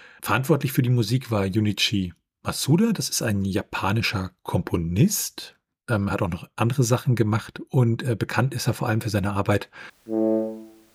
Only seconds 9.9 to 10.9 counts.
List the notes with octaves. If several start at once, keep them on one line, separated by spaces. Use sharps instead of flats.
A2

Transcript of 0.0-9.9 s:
verantwortlich für die Musik war Junichi Masuda. Das ist ein japanischer Komponist. Ähm, hat auch noch andere Sachen gemacht und äh, bekannt ist er vor allem für seine Arbeit